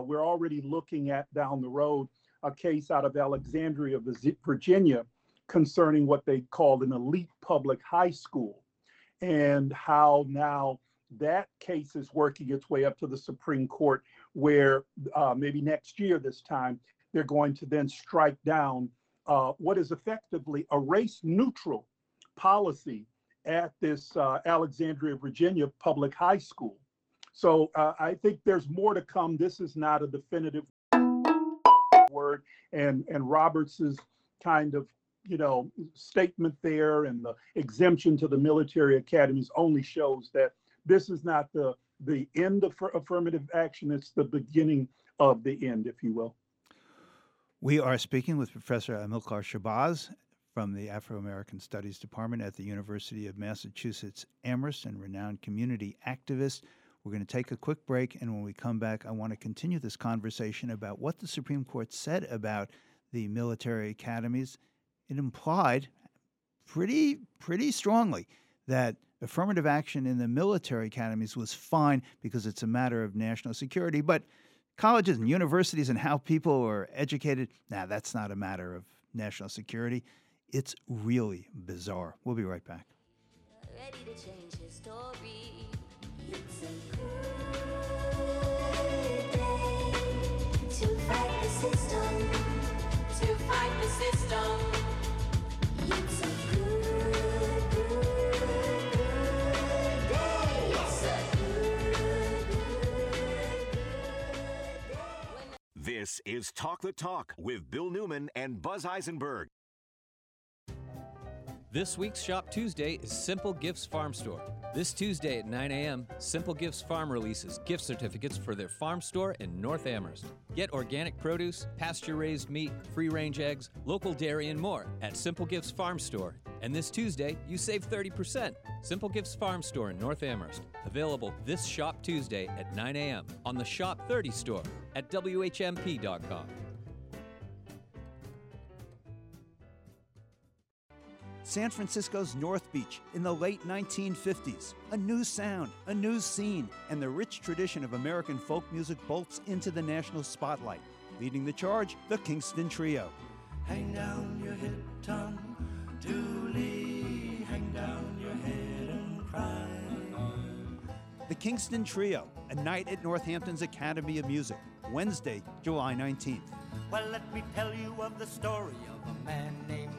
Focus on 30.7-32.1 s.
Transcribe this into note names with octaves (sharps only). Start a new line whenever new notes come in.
B3 E4
D#4 E4
B5
F4 F#4 F#5